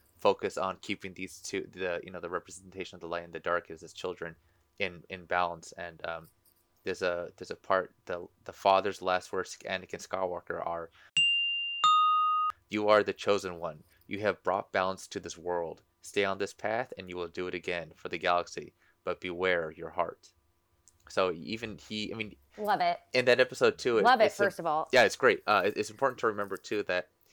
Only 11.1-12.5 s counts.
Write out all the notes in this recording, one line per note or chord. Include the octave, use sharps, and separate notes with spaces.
F7
D#6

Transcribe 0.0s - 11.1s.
focus on keeping these two, the you know, the representation of the light and the dark as his children, in in balance. And um, there's a there's a part the the father's last words to Anakin Skywalker are,